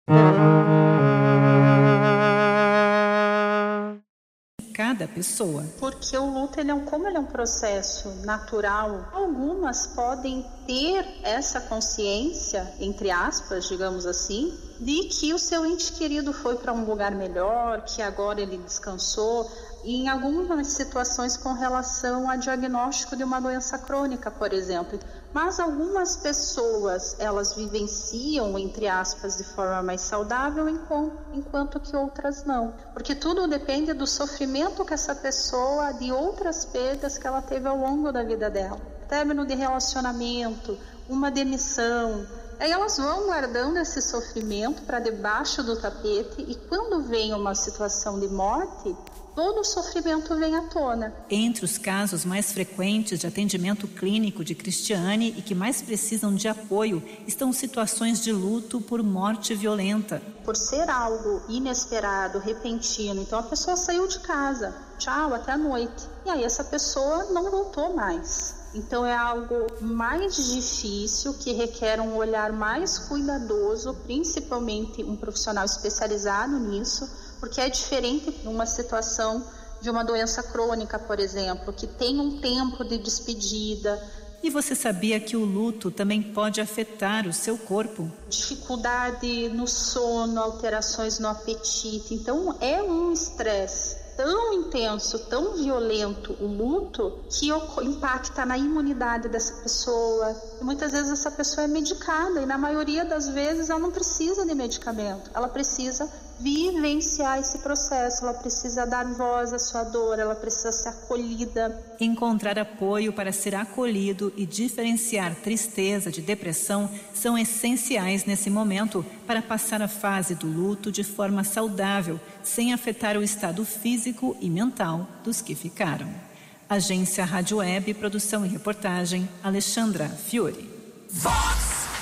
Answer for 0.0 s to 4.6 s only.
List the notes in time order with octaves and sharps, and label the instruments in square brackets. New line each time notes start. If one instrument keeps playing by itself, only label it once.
[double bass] D#3
[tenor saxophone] A3
F#3
G3
[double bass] D#3 [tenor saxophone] G#3
[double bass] D#3
C#3